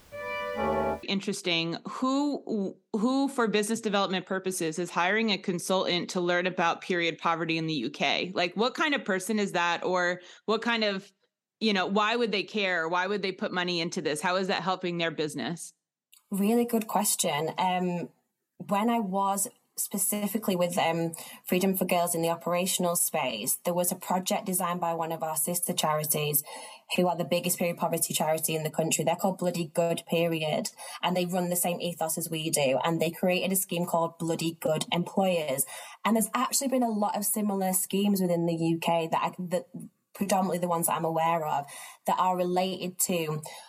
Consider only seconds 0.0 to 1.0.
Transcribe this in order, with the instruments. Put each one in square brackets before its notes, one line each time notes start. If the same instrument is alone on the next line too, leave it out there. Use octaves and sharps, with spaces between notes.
[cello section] B4 D5
[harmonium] D#2 A3 C#4